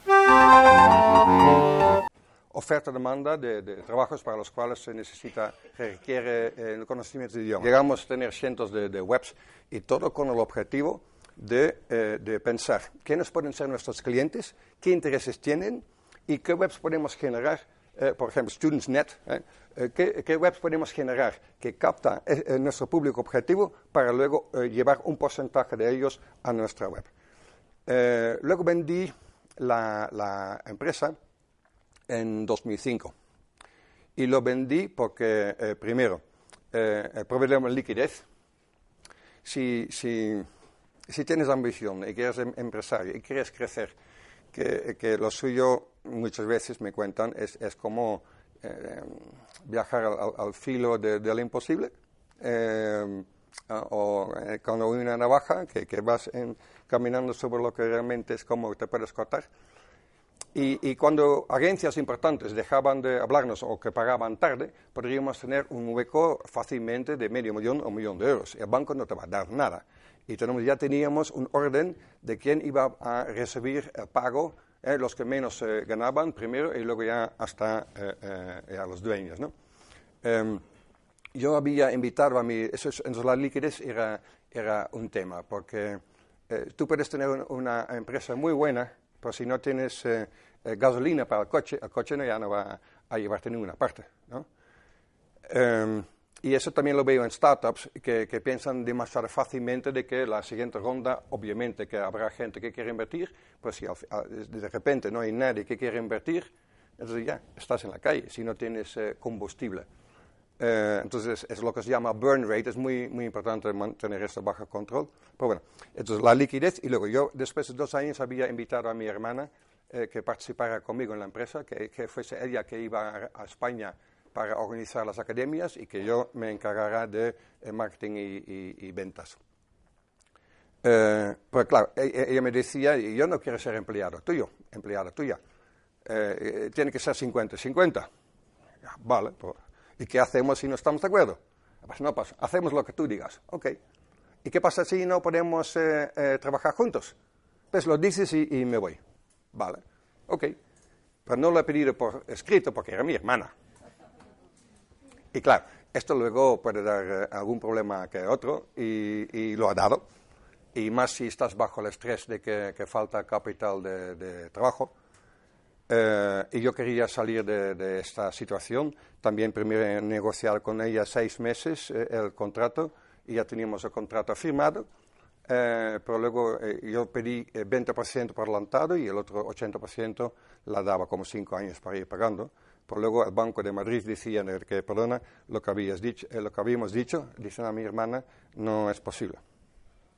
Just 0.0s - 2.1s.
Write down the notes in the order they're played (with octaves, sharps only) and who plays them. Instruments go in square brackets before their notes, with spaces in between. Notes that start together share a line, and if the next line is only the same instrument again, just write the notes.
[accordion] G4
[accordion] C4 [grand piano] A5
[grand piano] A5
[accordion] C5
[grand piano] G5
[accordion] F#2 [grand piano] G5
[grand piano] A5
[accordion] A3
[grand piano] A#5
[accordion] F#2
[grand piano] A#5
[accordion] F#2
[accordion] D3 [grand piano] A#5
[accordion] G3
[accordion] F#2 [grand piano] A5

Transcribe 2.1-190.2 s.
oferta-demanda de, de, trabajos para los cuales se necesita, requiere el conocimiento de idioma. Llegamos a tener cientos de, webs y todo con el objetivo de, de pensar quiénes pueden ser nuestros clientes, qué intereses tienen y qué webs podemos generar eh, por ejemplo, StudentsNet, eh, eh, ¿qué, ¿qué, webs podemos generar que capta eh, nuestro público objetivo para luego eh, llevar un porcentaje de ellos a nuestra web? luego vendí la, empresa en 2005 y lo vendí porque, primero, el problema de liquidez. Si, si, si, tienes ambición y quieres em empresario y quieres crecer, que, que lo suyo muchas veces me cuentan, es, es como eh, viajar al, al filo de, de, lo imposible. Eh, o eh, cuando hay una navaja, que, que vas en, caminando sobre lo que realmente es como te puedes cortar. Y, y, cuando agencias importantes dejaban de hablarnos o que pagaban tarde, podríamos tener un hueco fácilmente de medio millón o un millón de euros. El banco no te va a dar nada. Y tenemos, ya teníamos un orden de quién iba a recibir el pago eh, los que menos eh, ganaban primero y luego ya hasta eh, a los dueños. ¿no? Um, yo había invitado a mi, eso, entonces la liquidez era, era un tema, porque tú puedes tener un, una empresa muy buena, pero si no tienes gasolina para el coche, el coche no, ya no va a, llevarte a ninguna parte. ¿no? Um, y eso también lo veo en startups que, que, piensan demasiado fácilmente de que la siguiente ronda, obviamente que habrá gente que quiere invertir, pues si de repente no hay nadie que quiera invertir, entonces ya estás en la calle si no tienes eh, combustible. Eh, entonces es lo que se llama burn rate, es muy, muy importante mantener esto bajo control. Pero bueno, entonces la liquidez y luego yo después de dos años había invitado a mi hermana eh, que participara conmigo en la empresa, que, que fuese ella que iba a, a España para organizar las academias y que yo me encargará de eh, marketing y, ventas. Eh, pero claro, e- e- ella me decía, yo no quiero ser empleado tuyo, empleada tuya. Tiene que ser 50-50. Ya, vale, pues, ¿y qué hacemos si no estamos de acuerdo? Pues no pasa, hacemos lo que tú digas. Ok. ¿Y qué pasa si no podemos eh, eh, trabajar juntos? Pues lo dices y, y me voy. Vale, ok. Pero no lo he pedido por escrito porque era mi hermana. Y claro, esto luego puede dar eh, algún problema que otro y, y lo ha dado. Y más si estás bajo el estrés de que, que falta capital de, de trabajo. Eh, y yo quería salir de, de esta situación. También primero he negociado con ella seis meses eh, el contrato y ya teníamos el contrato firmado. Eh, pero luego eh, yo pedí eh, 20% por adelantado y el otro 80% la daba como cinco años para ir pagando. Pero luego el Banco de Madrid decía eh, que, perdona, lo que, habías dicho, eh, lo que habíamos dicho, dicen a mi hermana, no es posible.